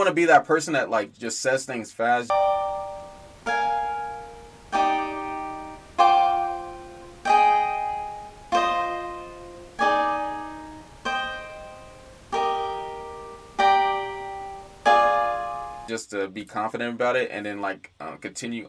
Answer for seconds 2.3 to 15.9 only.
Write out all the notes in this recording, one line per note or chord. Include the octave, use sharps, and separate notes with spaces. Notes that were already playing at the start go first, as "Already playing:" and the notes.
Already playing: D5 G5 A#5 D6
A#4 F5 G#5
D#4 G4 D5 G5
F4 C5 G5 D6
G#4 D#5 G5
F4 C5 D#5
D#4 G#4 D5 G#5
C5 D#5 G5
G4 A#4 D#5
G4 D5 G5 A#5
F4 G#4 D5 G#5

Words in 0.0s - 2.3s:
want to be that person that like just says things fast